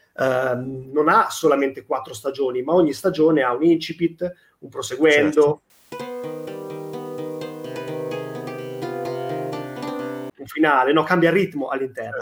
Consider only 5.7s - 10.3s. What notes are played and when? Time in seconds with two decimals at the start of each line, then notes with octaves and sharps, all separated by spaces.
5.92 B4
5.99 B3 C5
6.24 D#3
6.47 G3
6.70 D#3
6.93 B3
7.18 D#3
7.41 B3 C5
7.64 C3
7.76 B4
7.88 D#3
8.11 C3 G#4
8.35 B3
8.47 G4
8.58 C3
8.82 B3 F4
9.05 C3 F4
9.29 D#3
9.52 C3 D4
9.76 B3
9.82 C4 D4
9.99 C3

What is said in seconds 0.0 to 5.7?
Ehm, non ha solamente quattro stagioni, ma ogni stagione ha un incipit, un proseguendo, certo.